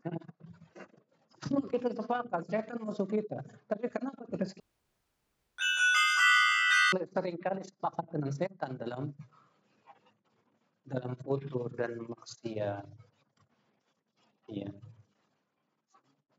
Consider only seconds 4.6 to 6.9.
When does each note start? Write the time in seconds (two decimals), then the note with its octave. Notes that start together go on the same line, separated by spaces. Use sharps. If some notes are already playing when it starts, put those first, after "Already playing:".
5.58 F#6 G6 E7 F#7
5.77 F#6 D#7 E7
5.94 D#6 C7 E7 F#7 G7
6.17 D6 E6 F6 B6 E7 G7
6.70 E6 G6 A#6 C7 D#7 E7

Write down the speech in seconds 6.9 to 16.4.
sering kali sepakat dengan setan dalam dalam futur dan maksiat Iya.